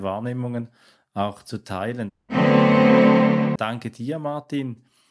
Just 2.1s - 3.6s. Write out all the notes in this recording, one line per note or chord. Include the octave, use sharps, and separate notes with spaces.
D3 F#3 A3 B3 C4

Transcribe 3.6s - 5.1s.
Danke dir, Martin,